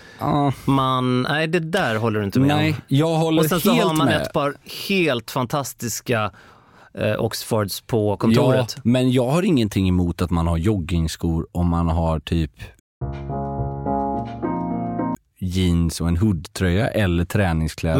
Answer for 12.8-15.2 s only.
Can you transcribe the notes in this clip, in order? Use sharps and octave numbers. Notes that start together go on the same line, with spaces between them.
C#2
C#3 G#3 C#4
C#2
C#3 G#3 C#4
A#2
F3 C4 D#4
A#2
F3 C4 D#4